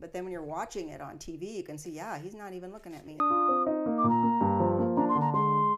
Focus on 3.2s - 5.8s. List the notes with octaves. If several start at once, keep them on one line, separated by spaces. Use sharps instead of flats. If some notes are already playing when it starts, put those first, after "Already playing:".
Already playing: D4 D#6
F4
C4
D#4
A#3
D6
A#2
A#5
A#3
G2
F3
A#3
D4 A#5
C6
D3
A#5
G#3 C6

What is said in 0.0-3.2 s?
But then when you're watching it on TV, you can see, yeah, he's not even looking at me.